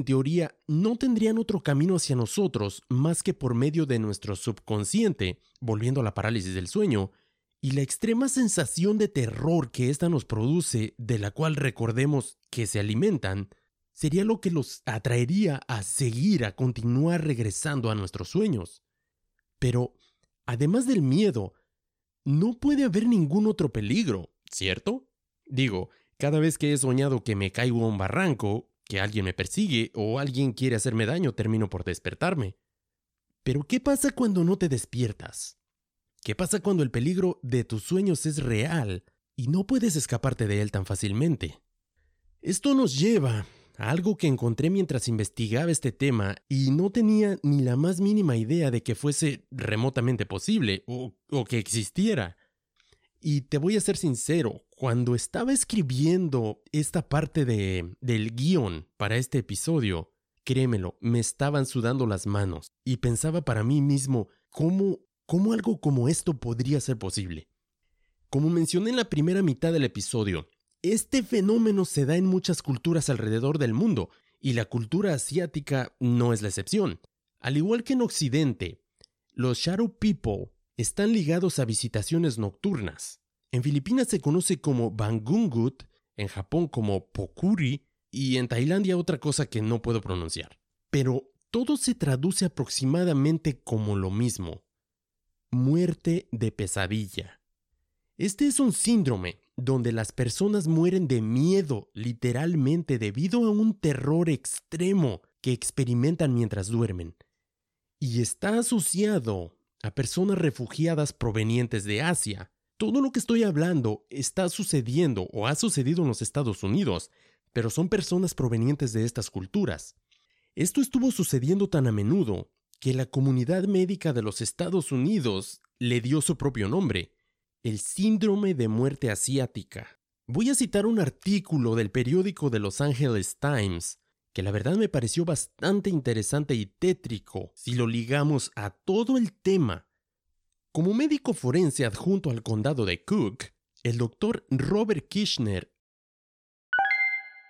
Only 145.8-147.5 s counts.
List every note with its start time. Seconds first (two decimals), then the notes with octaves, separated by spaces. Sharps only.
146.73 F#6
146.79 G5
146.85 G#6
146.91 C7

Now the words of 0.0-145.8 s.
teoría no tendrían otro camino hacia nosotros más que por medio de nuestro subconsciente, volviendo a la parálisis del sueño, y la extrema sensación de terror que ésta nos produce, de la cual recordemos que se alimentan, sería lo que los atraería a seguir, a continuar regresando a nuestros sueños. Pero, además del miedo, no puede haber ningún otro peligro, ¿cierto? Digo, cada vez que he soñado que me caigo a un barranco, que alguien me persigue o alguien quiere hacerme daño, termino por despertarme. Pero ¿qué pasa cuando no te despiertas? ¿Qué pasa cuando el peligro de tus sueños es real y no puedes escaparte de él tan fácilmente? Esto nos lleva algo que encontré mientras investigaba este tema y no tenía ni la más mínima idea de que fuese remotamente posible o, que existiera. Y te voy a ser sincero, cuando estaba escribiendo esta parte de, del guion para este episodio, créemelo, me estaban sudando las manos y pensaba para mí mismo cómo, cómo algo como esto podría ser posible. Como mencioné en la primera mitad del episodio, este fenómeno se da en muchas culturas alrededor del mundo, y la cultura asiática no es la excepción. Al igual que en Occidente, los Shadow People están ligados a visitaciones nocturnas. En Filipinas se conoce como Bangungut, en Japón como Pokuri y en Tailandia otra cosa que no puedo pronunciar. Pero todo se traduce aproximadamente como lo mismo. Muerte de pesadilla. Este es un síndrome donde las personas mueren de miedo, literalmente, debido a un terror extremo que experimentan mientras duermen. Y está asociado a personas refugiadas provenientes de Asia. Todo lo que estoy hablando está sucediendo o ha sucedido en los Estados Unidos, pero son personas provenientes de estas culturas. Esto estuvo sucediendo tan a menudo que la comunidad médica de los Estados Unidos le dio su propio nombre, el síndrome de muerte asiática. Voy a citar un artículo del periódico de Los Angeles Times, que la verdad me pareció bastante interesante y tétrico si lo ligamos a todo el tema. Como médico forense adjunto al condado de Cook, el doctor Robert Kirchner